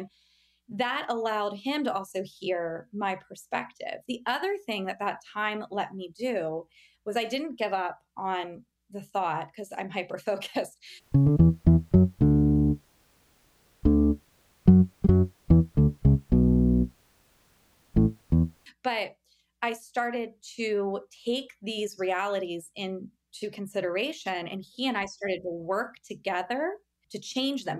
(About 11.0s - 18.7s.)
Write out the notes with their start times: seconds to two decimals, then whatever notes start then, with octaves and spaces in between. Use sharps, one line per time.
11.14 C#3
11.26 D3
11.39 E2 E3
11.66 E2 E3
11.94 F#2 F#3
12.21 D2 D3
13.85 D2 D3
14.67 F#2 F#3
15.04 G3
15.09 F#2 F#3
15.50 E2 E3
15.77 D2 D3
16.05 C#2 C#3
16.32 B1 B2
17.96 A1 A2
18.32 E2